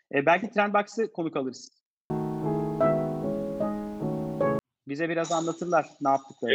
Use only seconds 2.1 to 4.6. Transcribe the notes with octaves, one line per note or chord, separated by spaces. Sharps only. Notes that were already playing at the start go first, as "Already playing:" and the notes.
Already playing: D#3 A3 D#4 F#4
D#3 A3 E4 G#4
D#3 G#3 B3 F#4 E5
E3 G#3 C#4
G#3 D#4 G#4 D#5
D#3 A3 C#4 F#4
C#3 E3 A3 E4 G#4 C#5